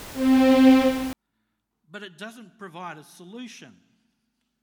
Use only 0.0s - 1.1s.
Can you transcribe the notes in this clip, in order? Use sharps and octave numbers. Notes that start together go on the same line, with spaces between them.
C4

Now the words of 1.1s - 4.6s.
but it doesn't provide a solution.